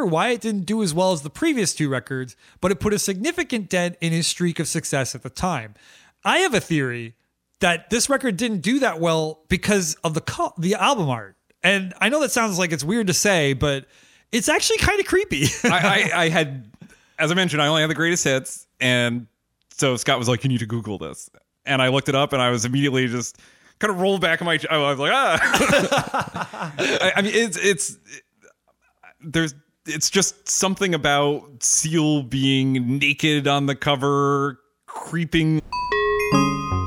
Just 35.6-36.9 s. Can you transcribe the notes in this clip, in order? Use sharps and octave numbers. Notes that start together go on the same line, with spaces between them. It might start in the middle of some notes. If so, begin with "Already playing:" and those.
B5
G#4
C7 D#7
D3 G3 C#4 C6 D#6
F#2